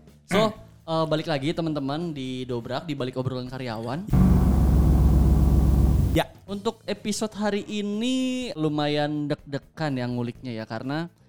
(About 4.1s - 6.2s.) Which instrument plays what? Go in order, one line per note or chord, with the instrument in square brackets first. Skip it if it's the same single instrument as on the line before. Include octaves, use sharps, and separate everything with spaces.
[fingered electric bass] F#1 C2 C#3 F#3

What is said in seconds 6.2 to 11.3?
Ya. Untuk episode hari ini lumayan deg-degan yang nguliknya ya karena